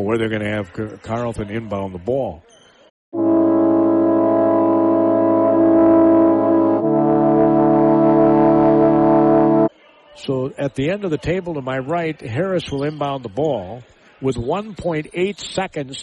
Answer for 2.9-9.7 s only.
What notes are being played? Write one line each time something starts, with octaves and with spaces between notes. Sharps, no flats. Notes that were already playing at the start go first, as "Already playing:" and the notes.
A2 G#3 C#4 E4
D3 A3 E4